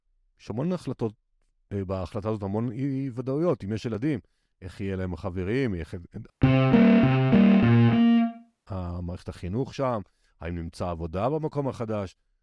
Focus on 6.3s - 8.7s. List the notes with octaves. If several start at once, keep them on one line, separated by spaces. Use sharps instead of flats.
C3
G3 A#3
C3
G3 A#3
A#2
A#3